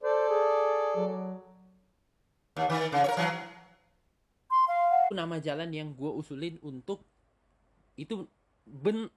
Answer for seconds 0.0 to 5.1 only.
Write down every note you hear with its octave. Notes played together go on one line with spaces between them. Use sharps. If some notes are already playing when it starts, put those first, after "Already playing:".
A4 C5 D5
G#4
F#3
D#2
D#3
C#3
A#4 C#5
E3 F#3
C6
F5
F#5